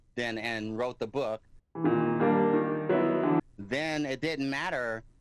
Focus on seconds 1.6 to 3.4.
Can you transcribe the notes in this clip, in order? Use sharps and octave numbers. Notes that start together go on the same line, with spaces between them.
E3
A#2 D#3
G3 A#3 D4
D#3
F#3 B3 E4
D3 E3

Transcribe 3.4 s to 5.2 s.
then it didn't matter